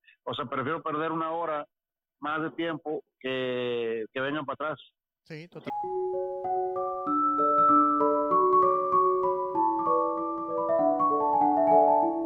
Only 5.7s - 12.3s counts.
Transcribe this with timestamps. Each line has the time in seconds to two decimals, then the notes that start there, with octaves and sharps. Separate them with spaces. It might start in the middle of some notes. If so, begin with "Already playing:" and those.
Already playing: G#5
5.84 F#4
6.13 C#5
6.44 F#4 F#5
6.76 C#5 D6
7.06 D4 E6
7.38 A4 D5 E6
7.58 E6
7.69 D4 D6
8.00 A4 D5 B5
8.31 F#4 C#6
8.53 C#6
8.62 C#5 D6
8.92 F#4 C#6
9.23 C#5 B5
9.54 E4 A5
9.79 D6
9.86 B4 D5 C#6
10.17 E4 D6
10.38 D6
10.48 B4 D5
10.58 B5
10.69 E5
10.79 D4 F#5
11.00 C#6
11.10 A4 D5
11.20 A5
11.33 G#5
11.40 D4 F#5
11.57 E5
11.67 G#5
11.71 A4 D5 F#5
11.88 A5
12.03 E4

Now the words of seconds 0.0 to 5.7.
O sea, prefiero perder una hora más de tiempo que, que vengan para atrás. Sí, totalmente.